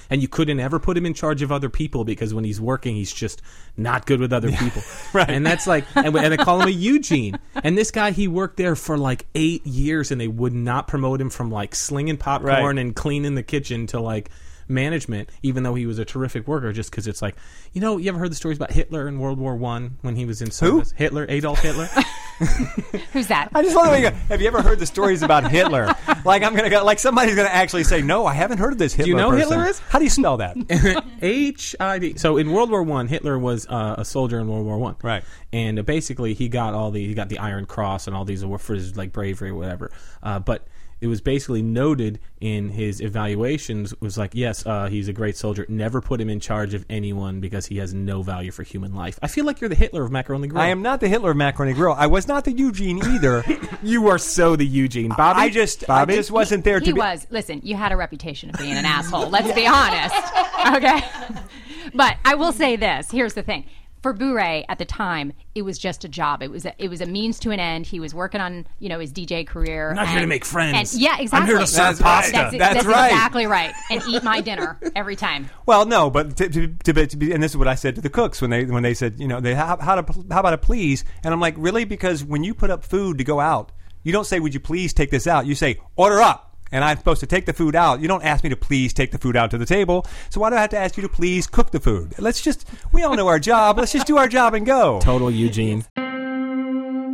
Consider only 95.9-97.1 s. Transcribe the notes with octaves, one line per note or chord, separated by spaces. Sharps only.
C4